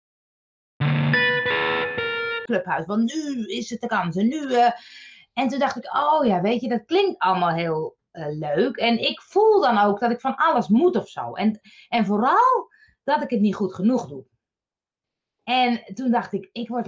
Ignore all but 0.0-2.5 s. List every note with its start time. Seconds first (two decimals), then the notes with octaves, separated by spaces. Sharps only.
0.81 D3 A#3
1.14 B4 A6
1.46 G#4 B4
1.98 A#4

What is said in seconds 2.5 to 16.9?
Clubhouse, want nu is het de kans. En nu... eh, En toen dacht ik, oh ja, weet je, dat klinkt allemaal heel eh, leuk. En ik voel dan ook dat ik van alles moet of zo. En, en vooral dat ik het niet goed genoeg doe. En toen dacht ik, ik word